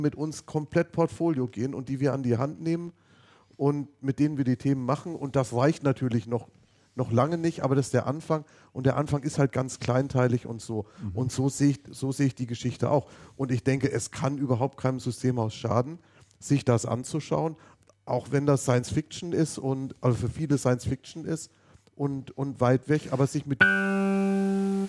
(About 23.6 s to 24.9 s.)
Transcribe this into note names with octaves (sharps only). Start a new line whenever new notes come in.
G3 F#6 G6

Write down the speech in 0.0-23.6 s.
mit uns komplett Portfolio gehen und die wir an die Hand nehmen und mit denen wir die Themen machen. Und das reicht natürlich noch, noch lange nicht, aber das ist der Anfang. Und der Anfang ist halt ganz kleinteilig und so. Und so sehe ich, so sehe ich die Geschichte auch. Und ich denke, es kann überhaupt keinem Systemhaus schaden, sich das anzuschauen, auch wenn das Science Fiction ist und also für viele Science Fiction ist. Und, und weit weg, aber sich mit